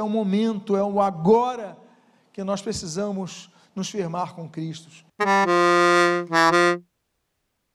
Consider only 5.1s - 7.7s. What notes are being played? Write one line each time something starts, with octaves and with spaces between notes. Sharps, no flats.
G#3
G3
F3
E3
F3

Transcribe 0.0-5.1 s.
é o momento, é o agora que nós precisamos nos firmar com Cristo,